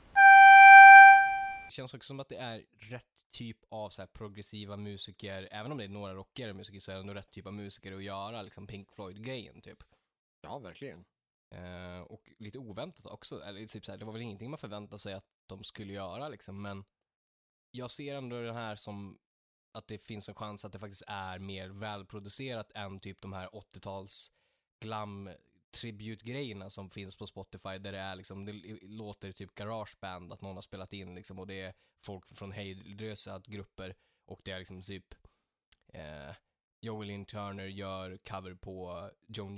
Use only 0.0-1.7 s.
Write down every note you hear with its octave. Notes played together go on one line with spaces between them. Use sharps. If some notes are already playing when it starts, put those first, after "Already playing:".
G5